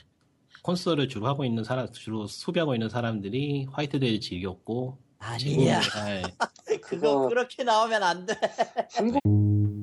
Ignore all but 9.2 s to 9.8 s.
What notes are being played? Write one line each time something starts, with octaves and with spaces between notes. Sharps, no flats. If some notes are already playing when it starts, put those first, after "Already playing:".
G#2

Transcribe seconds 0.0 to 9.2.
콘솔을 주로 하고 있는 사람 주로 소비하고 있는 사람들이 화이트데이를 즐겼고 아니야. 예, 그거 그거- 그렇게 나오면 안 돼. 한국